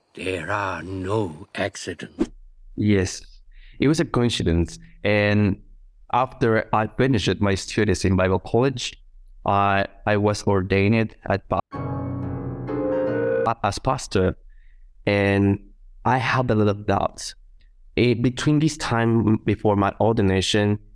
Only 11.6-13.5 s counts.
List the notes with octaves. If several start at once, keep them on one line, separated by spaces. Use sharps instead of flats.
F#1 B2 C#4 C#6 G6
F1
D4 D#4 F#4 G#4 A4 C5
A#5 G6 G#6
A#2 A3 A#4 C5 D#5 F#6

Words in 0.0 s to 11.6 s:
There are no accidents. Yes, it was a coincidence. And after I finished my studies in Bible college, I I was ordained at,